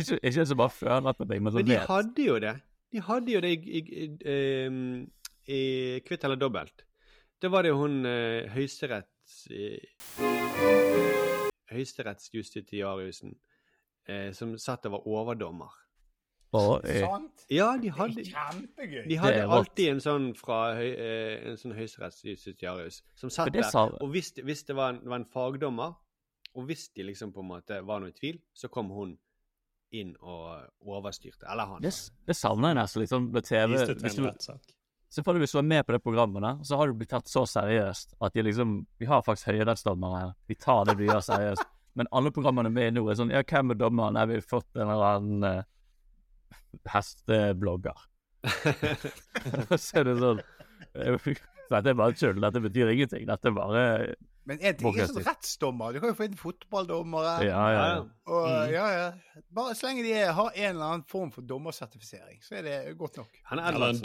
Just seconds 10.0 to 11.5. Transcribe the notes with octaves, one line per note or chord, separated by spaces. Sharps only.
B2 B3 D4 F4 G#4
G2 D3 G#3 D4 B4 D5
D3 F3 C4 G#4 C5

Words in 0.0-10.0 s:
Ikke, ikke en som bare føler på ting, men som Men de vet. hadde jo det. De hadde jo det i, i, i, i Kvitt eller dobbelt. Da var det jo hun uh, høyesteretts, eh,